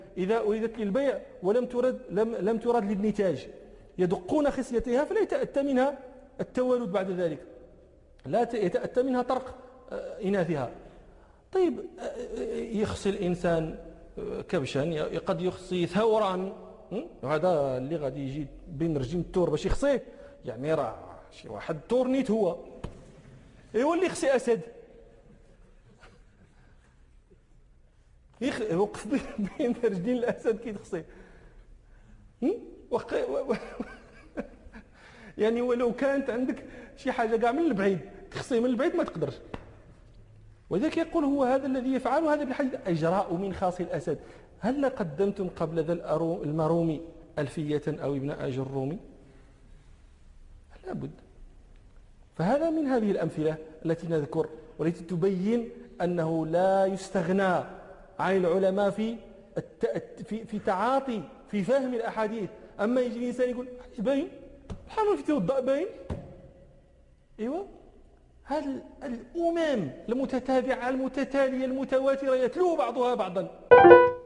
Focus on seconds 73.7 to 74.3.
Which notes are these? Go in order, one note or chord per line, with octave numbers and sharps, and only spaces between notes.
B4
G5
F4
B4